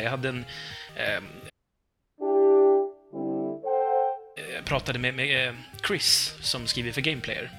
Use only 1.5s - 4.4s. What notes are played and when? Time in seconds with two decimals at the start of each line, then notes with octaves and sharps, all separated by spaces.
2.21 D4 E4 G4
3.14 D3 G3 C4 E4
3.64 A4 C5 F#5 G5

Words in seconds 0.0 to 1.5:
Jag hade en... Eh,